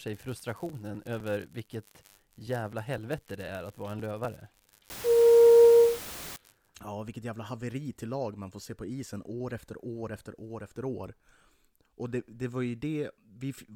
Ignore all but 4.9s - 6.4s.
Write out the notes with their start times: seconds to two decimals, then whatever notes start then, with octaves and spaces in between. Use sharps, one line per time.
5.05 A#4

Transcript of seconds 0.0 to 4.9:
sig frustrationen över vilket jävla helvete det är att vara en lövare.